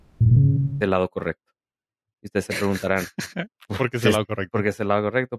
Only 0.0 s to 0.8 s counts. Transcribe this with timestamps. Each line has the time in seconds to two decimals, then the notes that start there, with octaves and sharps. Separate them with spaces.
0.21 A2
0.26 G#2
0.31 A#2
0.36 C#3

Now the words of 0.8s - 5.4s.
el lado correcto. Y ustedes se preguntarán, Porque es el lado correcto. ¿por qué es el lado correcto?